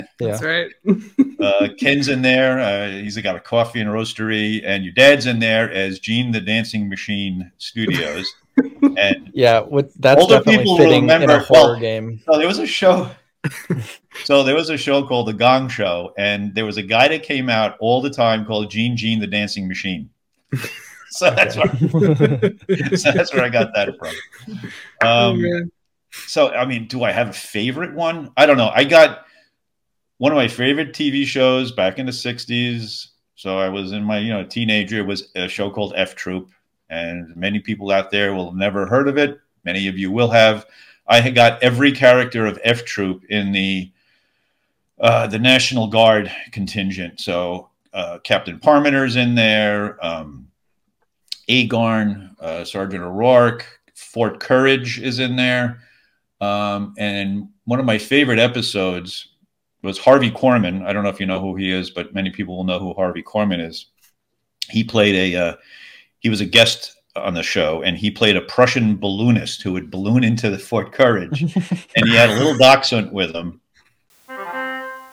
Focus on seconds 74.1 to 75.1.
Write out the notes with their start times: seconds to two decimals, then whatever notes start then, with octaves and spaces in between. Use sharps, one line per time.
74.29 C4
74.37 G3
74.45 F3
74.53 C4